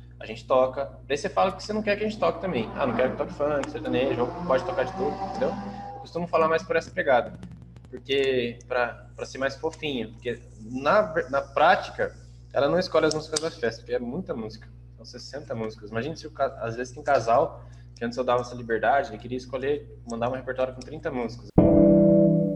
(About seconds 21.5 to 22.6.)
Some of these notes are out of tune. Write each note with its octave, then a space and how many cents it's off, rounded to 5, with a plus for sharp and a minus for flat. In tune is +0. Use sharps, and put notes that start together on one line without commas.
E3 +0 G3 +0 D4 +0